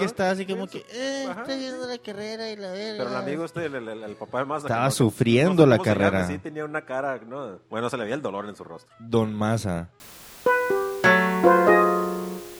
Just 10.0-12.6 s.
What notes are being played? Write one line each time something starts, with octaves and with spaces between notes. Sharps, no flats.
B4
G4
F#3 A3
F4 B4 C5
F4 G#4 D#5